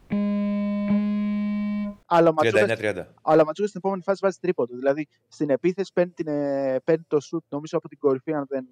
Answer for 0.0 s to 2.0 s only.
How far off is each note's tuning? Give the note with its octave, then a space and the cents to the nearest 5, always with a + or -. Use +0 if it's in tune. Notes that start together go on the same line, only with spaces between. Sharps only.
G#3 -25
G#3 -5